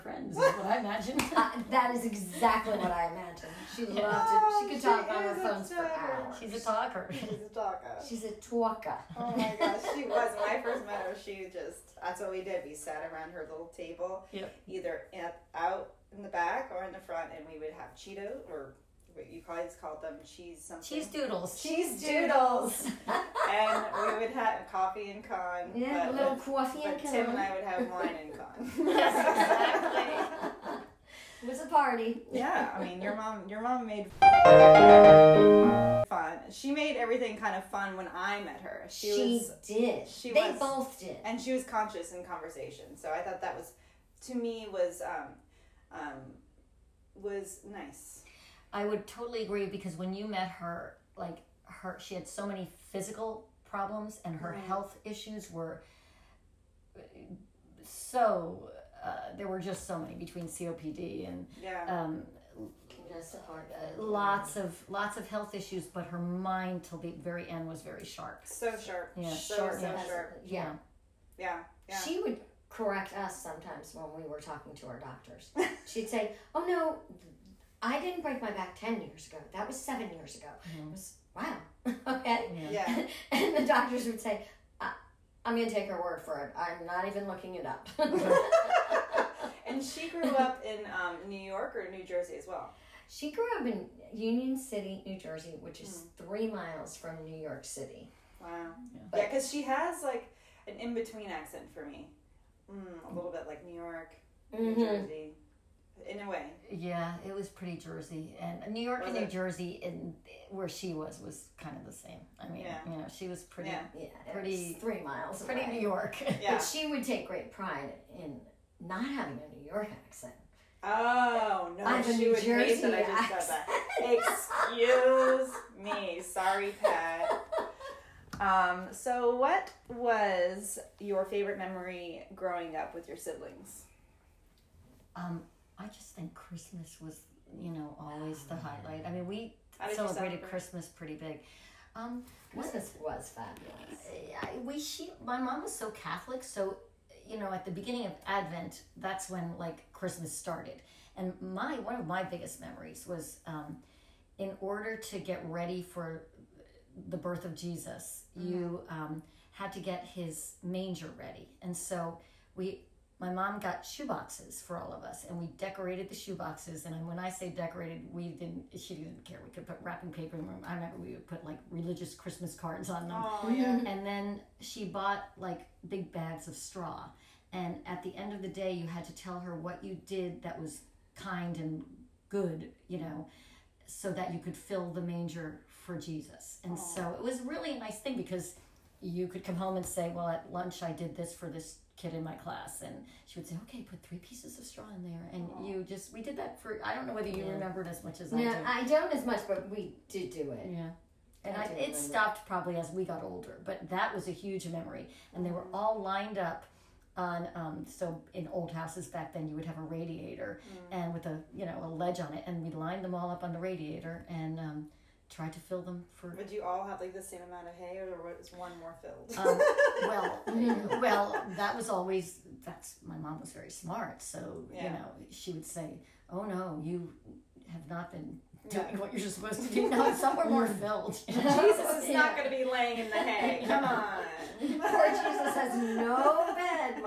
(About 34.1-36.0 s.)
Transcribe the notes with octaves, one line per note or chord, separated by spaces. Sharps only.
G5
F5
D#3 C5 D#5
D#5 G5
G#3 D#4 F5 G#5
D#5 G5
D#3 D#5 G5
G#3 D#4
A#2